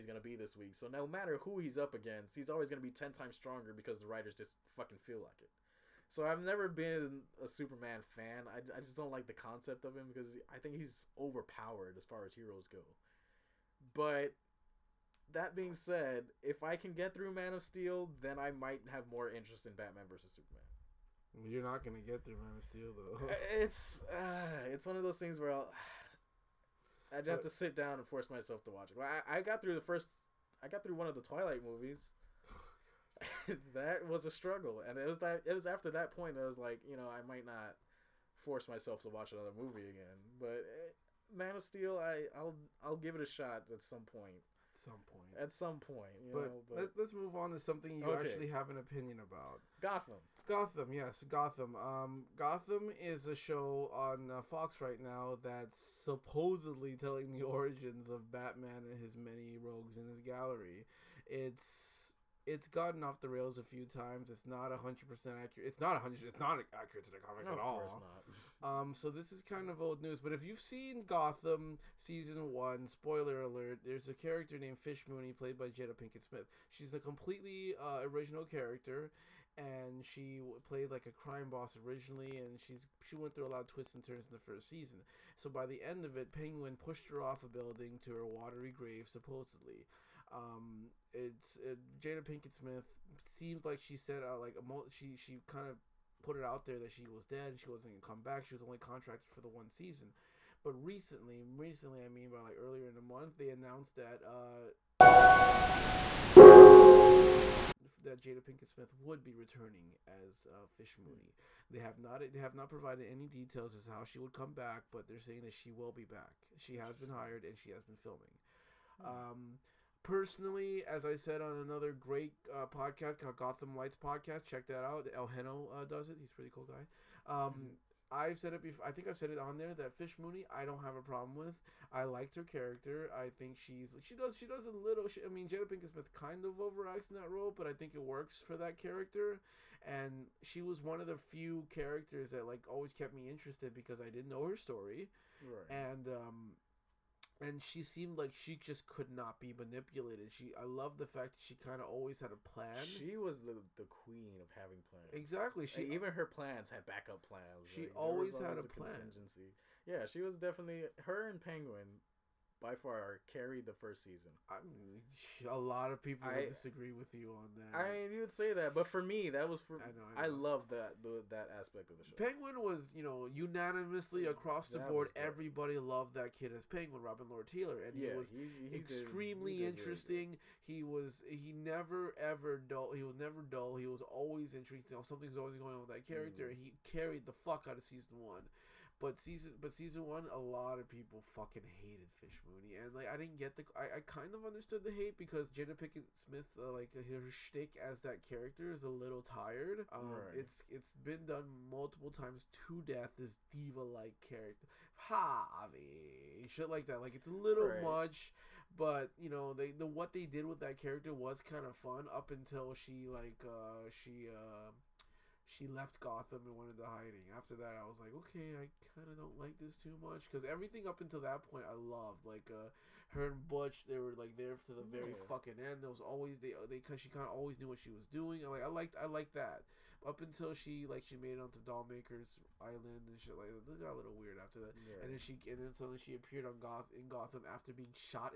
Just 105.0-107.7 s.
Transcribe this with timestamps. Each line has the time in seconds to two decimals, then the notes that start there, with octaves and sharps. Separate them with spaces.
105.01 F#5
106.37 F#4 G#4 C5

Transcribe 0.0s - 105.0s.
he's gonna be this week. So no matter who he's up against, he's always gonna be ten times stronger because the writers just fucking feel like it. So I've never been a Superman fan. I, I just don't like the concept of him because I think he's overpowered as far as heroes go. But that being said, if I can get through Man of Steel, then I might have more interest in Batman versus Superman. You're not gonna get through Man of Steel though. It's uh, it's one of those things where I'll, I'd have But- to sit down and force myself to watch it. Well, I, I got through the first, I got through one of the Twilight movies. that was a struggle, and it was that it was after that point that I was like, you know, I might not force myself to watch another movie again. But eh, Man of Steel, I I'll I'll give it a shot at some point. At some point. At some point, you But, know. But let, let's move on to something you Okay. actually have an opinion about. Gotham. Gotham, yes, Gotham. Um, Gotham is a show on uh, Fox right now that's supposedly telling the origins of Batman and his many rogues in his gallery. It's it's gotten off the rails a few times. It's not hundred percent accurate. It's not hundred. It's not accurate to the comics of at all. course not. Um, so this is kind of old news, but if you've seen Gotham season one, spoiler alert, there's a character named Fish Mooney played by Jada Pinkett Smith. She's a completely uh, original character, and she played like a crime boss originally, and she's she went through a lot of twists and turns in the first season. So by the end of it, Penguin pushed her off a building to her watery grave, supposedly. Um, it's it, Jada Pinkett Smith seems like she said uh, like a mo- she she kind of put it out there that she was dead and she wasn't gonna come back. She was only contracted for the one season. But recently, recently I mean by like earlier in the month, they announced that uh